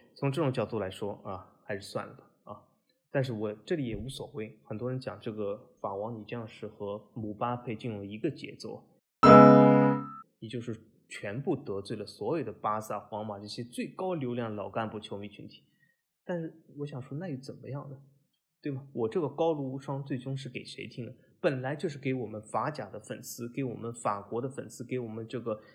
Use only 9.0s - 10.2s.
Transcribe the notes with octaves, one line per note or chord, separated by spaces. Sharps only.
C#3 G#3 B3 E6